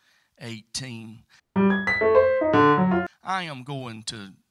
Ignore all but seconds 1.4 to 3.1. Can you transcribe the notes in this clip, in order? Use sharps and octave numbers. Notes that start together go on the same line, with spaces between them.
G3
G#6
B6
A3
C5
D#4
D3
F#3
F4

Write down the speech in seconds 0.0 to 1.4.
18.